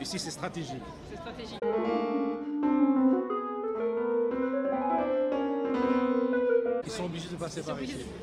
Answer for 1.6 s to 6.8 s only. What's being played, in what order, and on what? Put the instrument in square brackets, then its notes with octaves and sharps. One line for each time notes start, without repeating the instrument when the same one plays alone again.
[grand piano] G#3 [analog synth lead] A#4
[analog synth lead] A4
[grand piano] A3
[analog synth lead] F4
[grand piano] A#3 [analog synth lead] E4
[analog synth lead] D4
C#4
D4
[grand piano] C4 [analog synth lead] D4
[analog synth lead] C#4
[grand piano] B3 [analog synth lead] C4
[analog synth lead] F#4
G#4
A4
[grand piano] A3
[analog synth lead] A#4
[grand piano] B3
[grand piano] C4 [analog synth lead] B4
[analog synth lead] B4
C#5
[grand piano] C4 [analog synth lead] C#5
[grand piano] B3 [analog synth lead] G5
[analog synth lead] G#5
[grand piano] E4
[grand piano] D4 [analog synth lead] C5
[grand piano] C#4 [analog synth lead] A#4
[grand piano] C4
B3
C4
B3
[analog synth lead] B4
A#4
[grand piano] A#3 [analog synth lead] B4